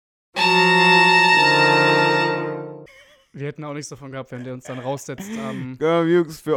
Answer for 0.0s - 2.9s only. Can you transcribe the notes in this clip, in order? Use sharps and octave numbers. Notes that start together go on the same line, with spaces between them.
F3 F#3 A5 A#5
D3 D#3 F3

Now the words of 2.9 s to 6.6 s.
Wir hätten auch nichts davon gehabt, wenn der uns dann raussetzt am Komm, Jungs, für